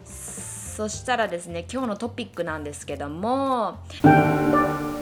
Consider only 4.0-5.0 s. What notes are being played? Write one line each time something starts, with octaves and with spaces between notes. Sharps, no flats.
D#2 D3 D4 G5
D5